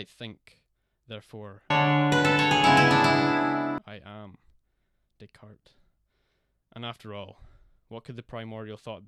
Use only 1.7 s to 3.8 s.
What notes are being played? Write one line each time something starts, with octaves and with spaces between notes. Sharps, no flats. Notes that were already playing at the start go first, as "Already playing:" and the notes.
Already playing: D3 G#3 D4 C#5
B4
A4
C#5
G#4
C#3 G#3 B3 E4
E4
D4
E4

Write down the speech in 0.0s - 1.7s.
think, therefore